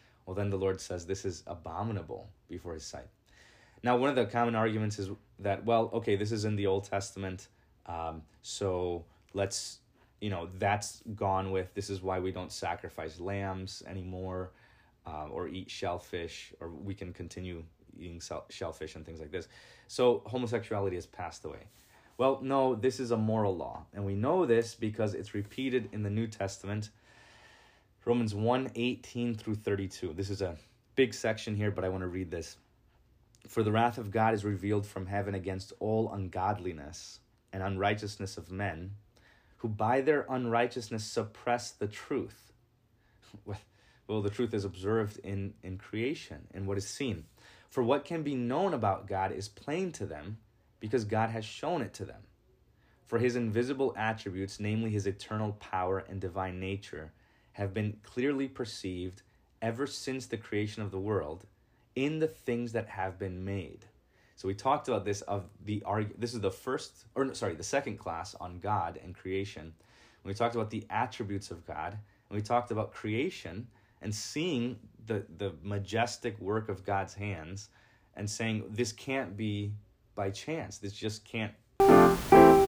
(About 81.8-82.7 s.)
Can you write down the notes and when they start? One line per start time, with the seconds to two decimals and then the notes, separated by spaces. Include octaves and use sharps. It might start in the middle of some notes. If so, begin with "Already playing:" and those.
Already playing: G4
81.88 C3 F3 A3 D4 F4
82.32 E3 A3 C4 E4 G4